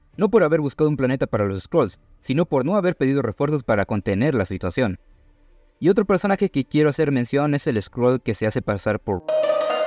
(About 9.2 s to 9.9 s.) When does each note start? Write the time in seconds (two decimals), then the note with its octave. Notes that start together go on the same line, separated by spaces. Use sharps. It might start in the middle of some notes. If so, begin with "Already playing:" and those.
Already playing: D#3
9.28 D#5
9.43 D5
9.49 D#5
9.61 D#5
9.70 B3 F5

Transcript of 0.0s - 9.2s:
no por haber buscado un planeta para los Scrolls, sino por no haber pedido refuerzos para contener la situación. Y otro personaje que quiero hacer mención es el Scroll que se hace pasar por